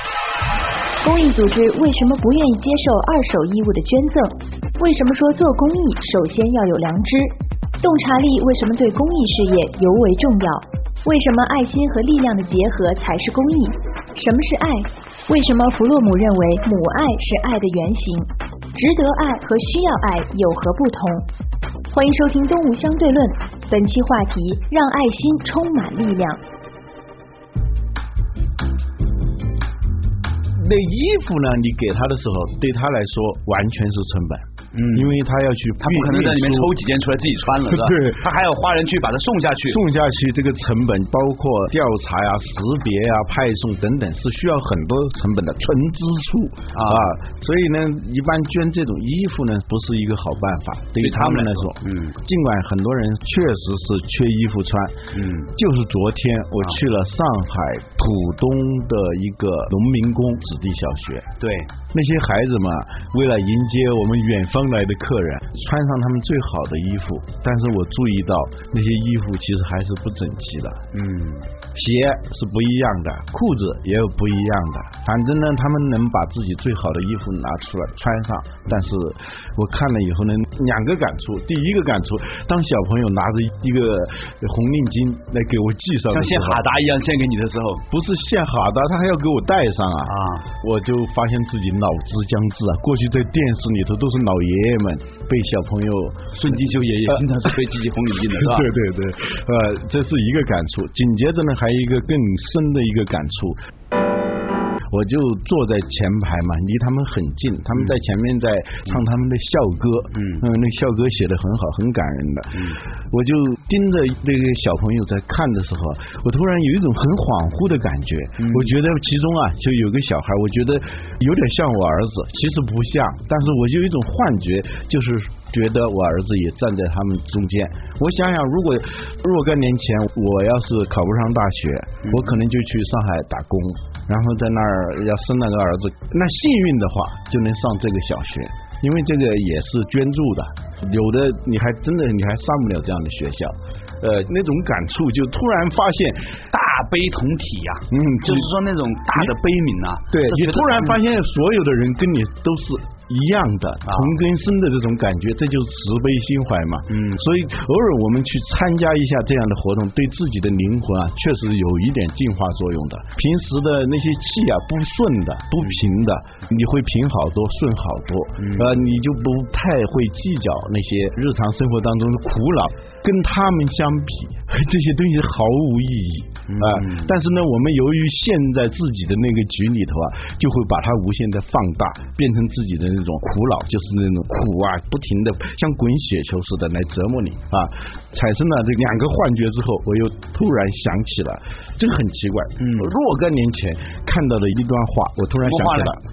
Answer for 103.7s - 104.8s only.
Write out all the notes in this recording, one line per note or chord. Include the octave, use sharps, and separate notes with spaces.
B1 A2 G3 B4 D5
B1 A2 G3